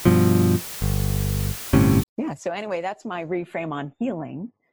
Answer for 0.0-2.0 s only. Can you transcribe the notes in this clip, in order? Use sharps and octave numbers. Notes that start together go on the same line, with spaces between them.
G2 B2 F3
G1
G1 A2 C3 C#4